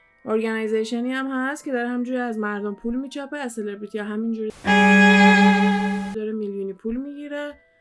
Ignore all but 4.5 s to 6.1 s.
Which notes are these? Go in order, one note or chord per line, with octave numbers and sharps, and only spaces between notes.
G3 G#4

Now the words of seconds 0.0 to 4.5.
organization ی هم هست که داره همینجوری از مردم پول میچاپه از سلبریتی ها همینجوری